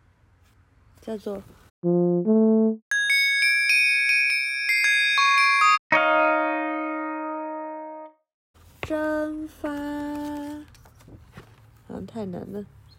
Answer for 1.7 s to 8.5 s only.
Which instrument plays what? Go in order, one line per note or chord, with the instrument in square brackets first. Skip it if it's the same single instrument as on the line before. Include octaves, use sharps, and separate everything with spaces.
[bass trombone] F3
A3
[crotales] G#6
C#7
D7
D#7
D#7
D7
C7
G#6
C#6
D7
D#6
[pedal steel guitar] D#4 C#5 D#5 F5